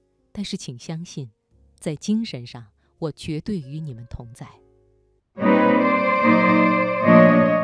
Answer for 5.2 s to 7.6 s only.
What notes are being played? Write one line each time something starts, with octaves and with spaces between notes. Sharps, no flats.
A#2 G3 C4 D#4 B4 C#5
C5 D5
A#2 F#3 A#3 D#4
A#2 F3 A3 D4 C#5 D#5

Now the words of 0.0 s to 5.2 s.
但是请相信，在精神上我绝对与你们同在。